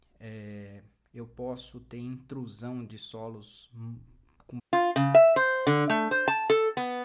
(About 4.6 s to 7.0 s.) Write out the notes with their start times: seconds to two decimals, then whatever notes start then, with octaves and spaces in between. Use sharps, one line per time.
4.73 F4
4.96 C#3
5.15 E5
5.36 C5
5.67 D3
5.90 A3
6.11 C5
6.28 A5
6.50 A4
6.77 B3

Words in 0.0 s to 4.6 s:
É, eu posso ter intrusão de solos com